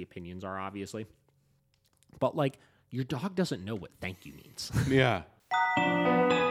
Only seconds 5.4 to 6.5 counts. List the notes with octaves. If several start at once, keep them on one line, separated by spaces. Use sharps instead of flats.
F#5 A#5 D#6 F#6 B6
F3 D4 E7
B3
B4 G#5 D#6 E7